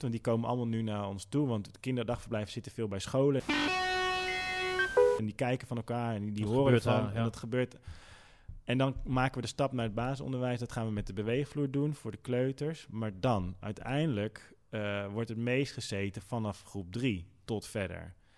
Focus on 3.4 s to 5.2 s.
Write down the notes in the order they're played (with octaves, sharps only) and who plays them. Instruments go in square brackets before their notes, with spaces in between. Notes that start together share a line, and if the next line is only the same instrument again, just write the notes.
[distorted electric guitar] D4 A#5
F#4
[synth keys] C7
G6
G#4 B4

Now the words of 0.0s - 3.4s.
Want die komen allemaal nu naar ons toe, want het kinderdagverblijf zitten veel bij scholen